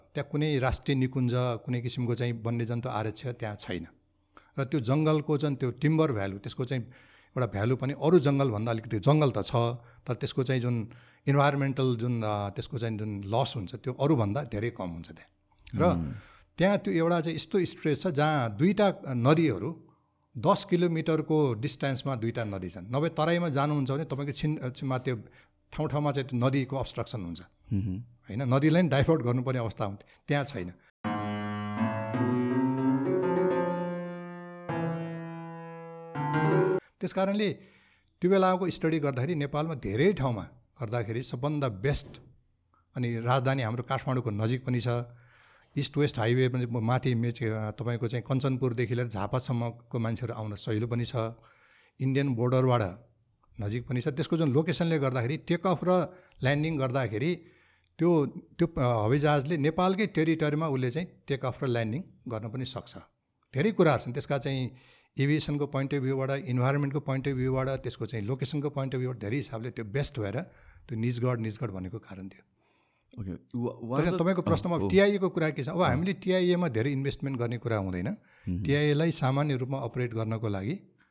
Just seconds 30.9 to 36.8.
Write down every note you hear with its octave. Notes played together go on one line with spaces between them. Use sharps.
G#2
A2
B2
C3
C3
C#3
F#3
F3
F#3
F3
E3
D3
D#3
G3
F#3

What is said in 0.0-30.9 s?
त्यहाँ कुनै राष्ट्रिय निकुञ्ज कुनै किसिमको चाहिँ वन्यजन्तु आरक्ष त्यहाँ छैन। र त्यो जङ्गलको जुन त्यो टिम्बर भ्यालु त्यसको चाहिँ एउटा भ्यालु पनि अरू जङ्गलभन्दा अलिकति जङ्गल त छ तर त्यसको चाहिँ जुन इन्भाइरोमेन्टल जुन त्यसको चाहिँ जुन लस हुन्छ त्यो अरूभन्दा धेरै कम हुन्छ त्यहाँ। र त्यहाँ त्यो एउटा चाहिँ यस्तो स्ट्रेच छ जहाँ दुईवटा नदीहरू दस किलोमिटरको डिस्टेन्समा दुईवटा नदी छन्। नभए तराईमा जानुहुन्छ भने तपाईँको छिनमा त्यो ठाउँ ठाउँमा चाहिँ त्यो नदीको अब्स्ट्रक्सन हुन्छ। होइन नदीलाई पनि डाइभर्ट गर्नुपर्ने अवस्था हुन्थ्यो त्यहाँ छैन।